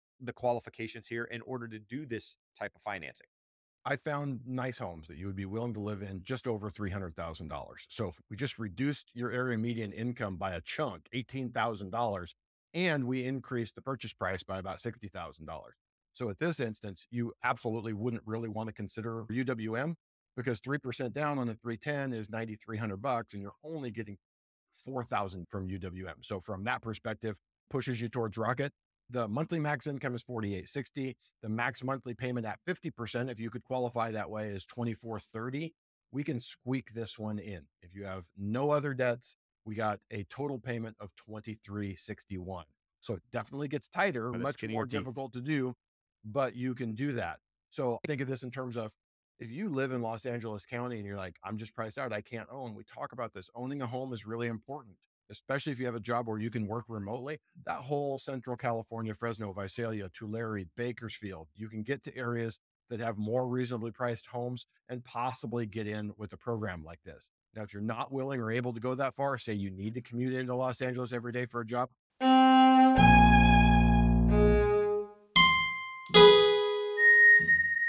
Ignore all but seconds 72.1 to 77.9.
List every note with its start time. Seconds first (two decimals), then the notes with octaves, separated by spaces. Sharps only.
72.21 C4
72.98 A#1 G#5
74.29 G#3
75.36 C6
76.14 G#4 B4
76.98 A#6